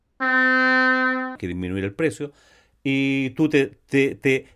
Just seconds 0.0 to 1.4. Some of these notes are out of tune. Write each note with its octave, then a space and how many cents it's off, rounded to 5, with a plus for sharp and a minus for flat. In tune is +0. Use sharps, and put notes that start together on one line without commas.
C4 -30